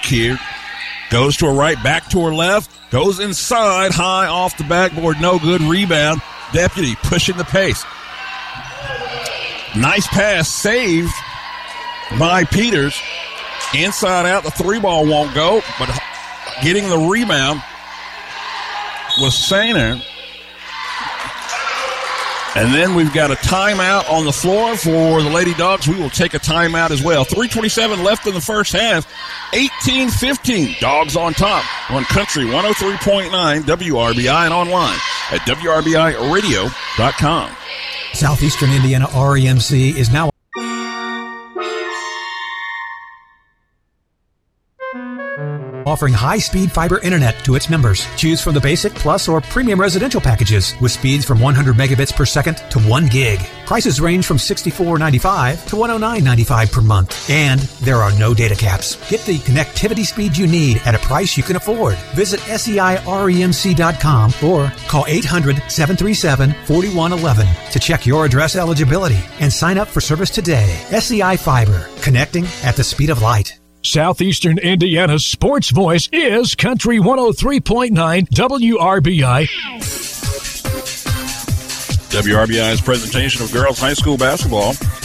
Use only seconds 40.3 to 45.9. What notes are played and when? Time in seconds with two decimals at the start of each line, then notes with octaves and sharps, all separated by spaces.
40.53 A#3 F#4 A#5 D6 A#6
41.55 F4 F#4 A4 D#5 D#6
41.85 A#5 C6 C#6 A6 A#6
44.81 C5
44.94 B3
45.19 C#5
45.37 D3
45.58 C3
45.72 C3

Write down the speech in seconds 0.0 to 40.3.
here. Goes to her right, back to her left. Goes inside, high off the backboard, no good. Rebound. Deputy pushing the pace. Nice pass, saved by Peters. Inside out, the three ball won't go, but getting the rebound was Sainer. And then we've got a timeout on the floor for the Lady Dogs. We will take a timeout as well. 327 left in the first half. 18-15. Dogs on top on Country 103.9 WRBI and online at WRBIRadio.com. Southeastern Indiana REMC is now